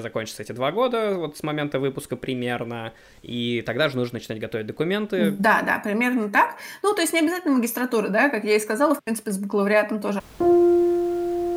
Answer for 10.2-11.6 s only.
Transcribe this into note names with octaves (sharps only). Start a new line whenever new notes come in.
F4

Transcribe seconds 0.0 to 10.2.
закончатся эти два года, вот с момента выпуска примерно, и тогда же нужно начинать готовить документы. Да, да, примерно так. Ну, то есть не обязательно магистратура, да, как я и сказала, в принципе, с бакалавриатом тоже